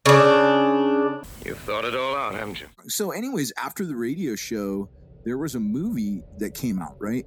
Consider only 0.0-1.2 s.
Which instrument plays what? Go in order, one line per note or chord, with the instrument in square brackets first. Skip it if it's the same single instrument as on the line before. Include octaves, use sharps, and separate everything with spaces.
[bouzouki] C#3 D4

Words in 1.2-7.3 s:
You've thought it all out, haven't you? So, anyways, after the radio show, there was a movie that came out, right?